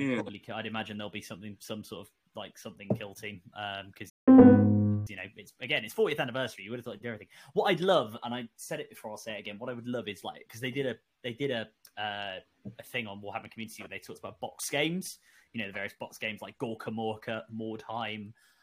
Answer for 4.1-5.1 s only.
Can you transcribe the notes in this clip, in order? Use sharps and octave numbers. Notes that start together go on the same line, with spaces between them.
C4
G#2 B3